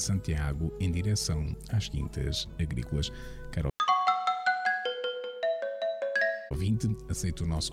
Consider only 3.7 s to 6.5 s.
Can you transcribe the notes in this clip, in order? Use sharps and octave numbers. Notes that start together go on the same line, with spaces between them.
D#6
F#5 C#6
F#5 E6
F#5 E6
F#5 F#6
F#5 G#6
B4
B4
B4
E5
C#5
E5
C#5
G#6
E5 A#6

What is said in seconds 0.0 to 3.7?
Santiago em direção às quintas agrícolas. Caro